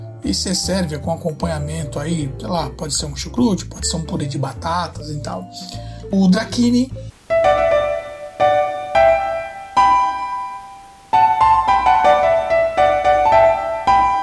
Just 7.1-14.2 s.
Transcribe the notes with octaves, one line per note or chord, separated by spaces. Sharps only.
E5
D5 F#5
E5
D5
D5 F#5
E5 G5
G5 B5
F#5 A5
A5 C6
G5 B5
F#5 A5
D5 F#5
E5
E5
D5 F#5
D5 F#5
A5
E5 G5
G5 B5